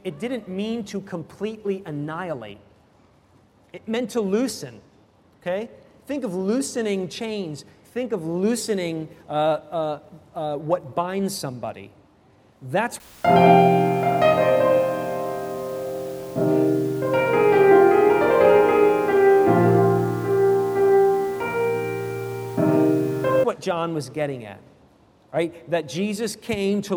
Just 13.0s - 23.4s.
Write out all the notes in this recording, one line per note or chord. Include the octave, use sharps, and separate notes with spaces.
C3 F3 F5
G5
F5
F5
D#5
C5
D5
C5
C3 D#3
C5
A#4
G#4
G4
F4
G#4
A#4
D5
C5
G#4
A#4
G#4
G4
A#2 F3 F4
G4
F4
G4
G4
A#4
C3 D#3
C5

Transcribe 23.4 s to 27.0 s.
what John was getting at, right? That Jesus came to